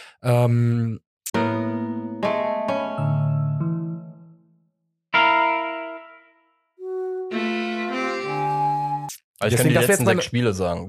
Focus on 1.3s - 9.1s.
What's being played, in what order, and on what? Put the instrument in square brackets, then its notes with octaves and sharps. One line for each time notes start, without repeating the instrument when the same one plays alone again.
[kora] A2 B3 A#4 [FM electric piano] A#3
[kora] G#3 A3
[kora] C#4 [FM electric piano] B5
[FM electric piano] A2 D3 E6
E3
[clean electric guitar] E4 A#4 F5
[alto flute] F#4
[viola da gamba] A3 B4 [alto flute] F4
[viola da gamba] C4 G4
[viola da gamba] D3 [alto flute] G#5